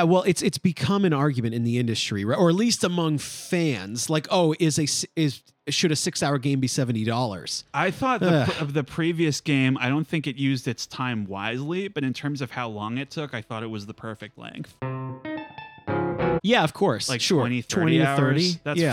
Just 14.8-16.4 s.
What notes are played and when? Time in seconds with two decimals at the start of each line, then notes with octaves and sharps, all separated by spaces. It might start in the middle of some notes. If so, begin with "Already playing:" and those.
14.82 C3
15.25 D#4
15.37 A5
15.58 A5
15.88 G#2 C#3 F3
16.18 C2 E3 F3 B3 F#4 G#5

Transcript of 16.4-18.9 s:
Yeah, of course. Like sure, 20, 30 20 to hours. That's yeah.